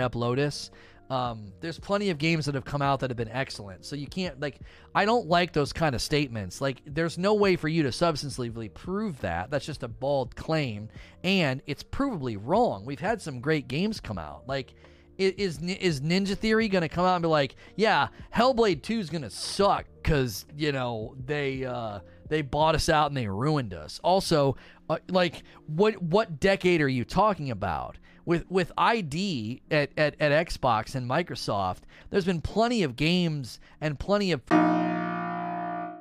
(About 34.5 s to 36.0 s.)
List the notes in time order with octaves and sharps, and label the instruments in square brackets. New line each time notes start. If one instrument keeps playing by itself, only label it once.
[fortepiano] A#1 D#4